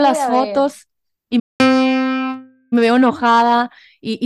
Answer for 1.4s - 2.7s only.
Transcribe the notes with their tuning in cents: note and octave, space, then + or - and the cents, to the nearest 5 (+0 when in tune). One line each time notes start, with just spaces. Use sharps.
C4 -10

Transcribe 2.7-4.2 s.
me veo enojada y,